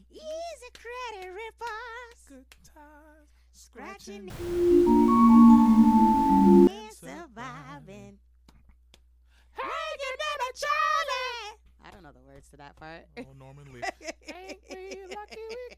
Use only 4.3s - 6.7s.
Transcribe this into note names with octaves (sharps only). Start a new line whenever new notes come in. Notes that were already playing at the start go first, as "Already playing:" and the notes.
F4
F4
D4
A#3 A#5
A#3
C#6
A#3
A5
D4
A3 A5
A3
A3
E4
C#4
G3
F4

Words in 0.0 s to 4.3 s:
easy credit reports, Good times. scratching